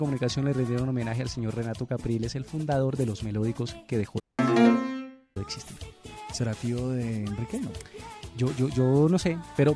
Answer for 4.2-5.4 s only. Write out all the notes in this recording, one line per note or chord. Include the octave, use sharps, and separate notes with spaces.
C3
A#2
A#3
C4